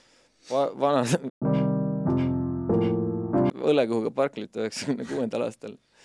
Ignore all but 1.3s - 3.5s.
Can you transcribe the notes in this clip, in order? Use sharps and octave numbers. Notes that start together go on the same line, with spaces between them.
C3 D#3 G3
F2 C3 F3
A2 F3 A#3
C3 G3 D4 F4